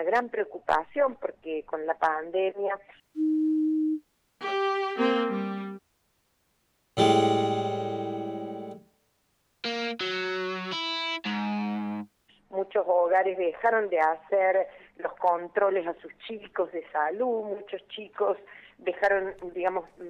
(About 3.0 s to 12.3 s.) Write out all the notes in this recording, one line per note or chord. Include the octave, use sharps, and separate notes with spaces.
D#4
G4
A#3 C4
G3
A2 G3 G#3
A#3
F#3
E4
G#2